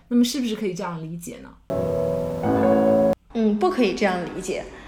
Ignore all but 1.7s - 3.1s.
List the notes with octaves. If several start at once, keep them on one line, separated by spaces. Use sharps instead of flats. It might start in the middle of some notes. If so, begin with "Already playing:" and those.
Already playing: F#1 E2 B2 C#5 E5
A1 A2 E3 F#5
C#5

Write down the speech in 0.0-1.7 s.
那么是不是可以这样理解呢？